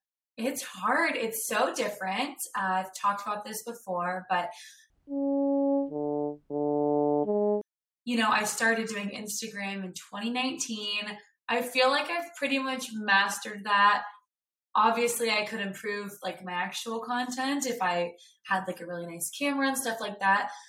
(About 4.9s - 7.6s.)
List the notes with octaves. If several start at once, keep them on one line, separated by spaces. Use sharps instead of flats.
C#4
D3
D3
G#3